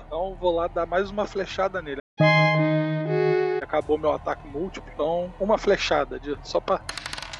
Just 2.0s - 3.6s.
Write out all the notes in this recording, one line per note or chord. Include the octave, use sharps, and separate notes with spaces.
D#3 D#5 G#5 C6
D#4
F#4 G#4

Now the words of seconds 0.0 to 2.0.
Então vou lá dar mais uma flechada nele.